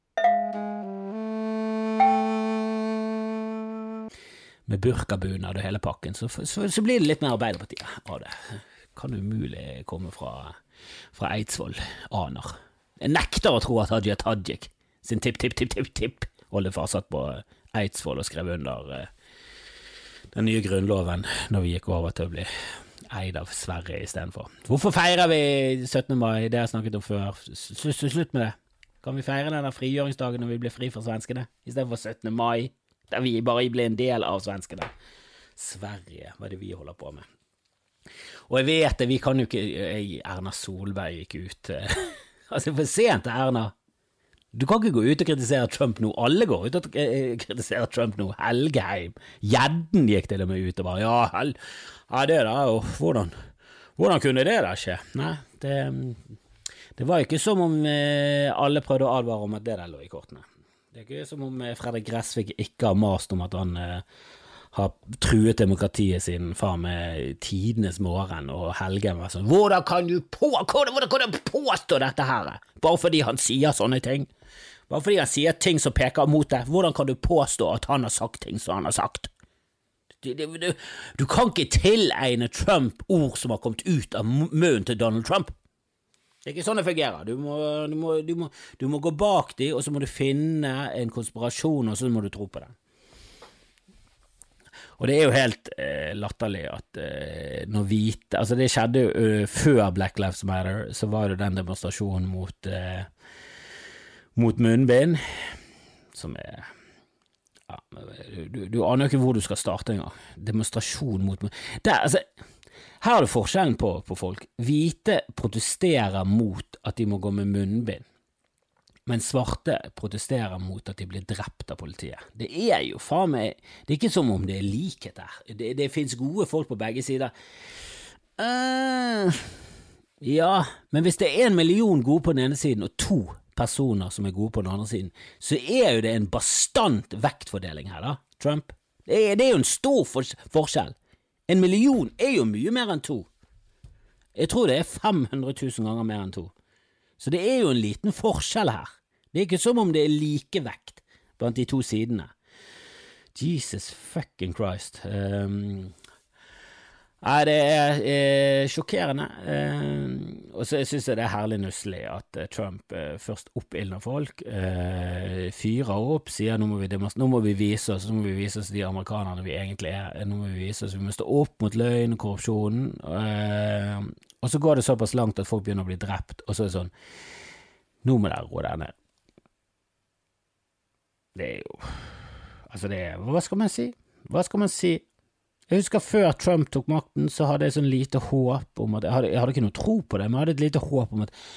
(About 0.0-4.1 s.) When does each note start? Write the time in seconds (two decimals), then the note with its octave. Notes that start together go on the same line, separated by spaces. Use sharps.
0.17 E5
0.24 G#3 F5
0.53 G#3
0.83 G3
1.12 A3
2.00 G5